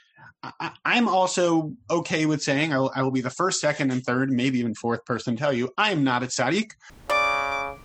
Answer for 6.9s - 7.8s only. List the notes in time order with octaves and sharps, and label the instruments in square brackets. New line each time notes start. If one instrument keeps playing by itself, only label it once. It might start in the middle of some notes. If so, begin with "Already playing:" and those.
[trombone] C#3 [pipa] D5 [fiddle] D6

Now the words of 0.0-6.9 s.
I, am also okay with saying I will, I will, be the first, second, and third, maybe even fourth person to tell you I am not a tzaddik.